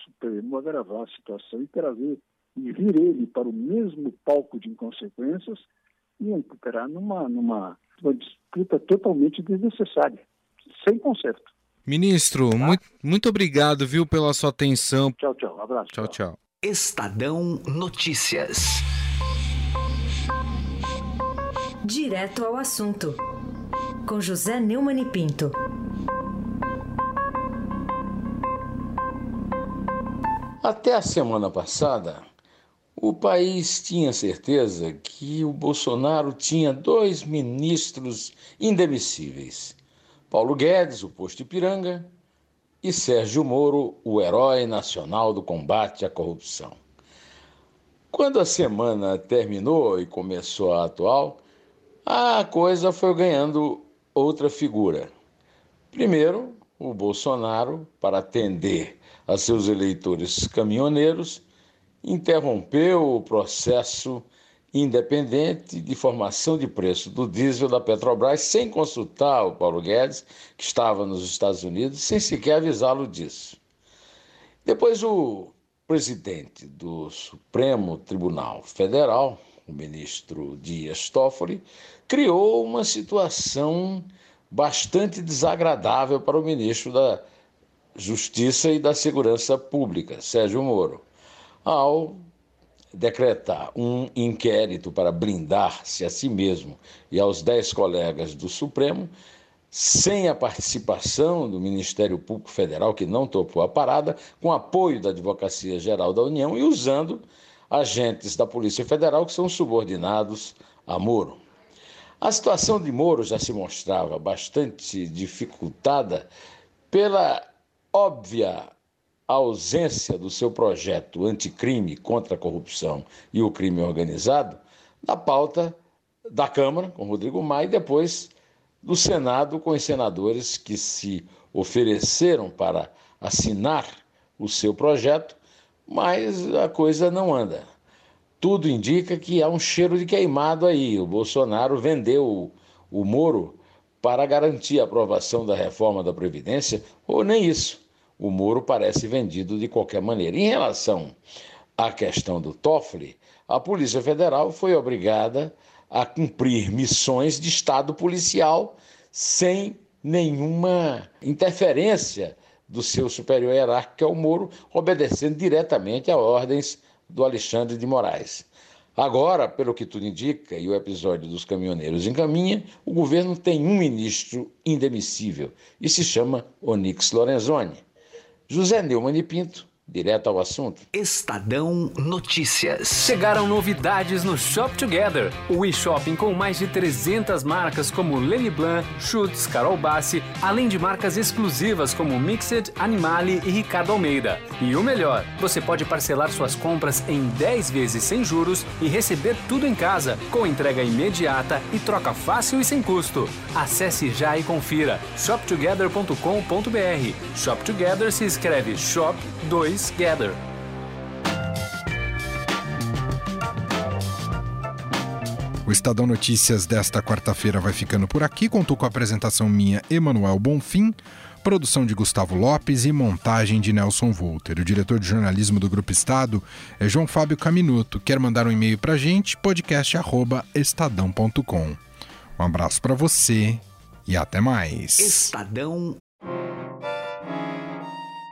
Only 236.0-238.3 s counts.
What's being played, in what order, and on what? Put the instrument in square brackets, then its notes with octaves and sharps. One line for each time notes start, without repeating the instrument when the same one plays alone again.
[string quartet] C3 D#3 F3 F#3 G#3
B4 D5 F5 A5 B5
D#3 F3 C#4 D4 E4 G#4
A#5